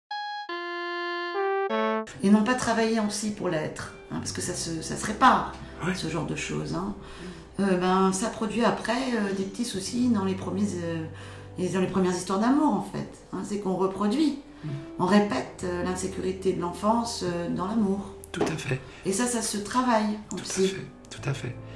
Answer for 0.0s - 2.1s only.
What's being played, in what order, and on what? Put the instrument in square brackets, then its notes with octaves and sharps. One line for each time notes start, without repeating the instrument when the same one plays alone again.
[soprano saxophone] G#5
F4
[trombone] G4
[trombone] A3 [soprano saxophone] C#5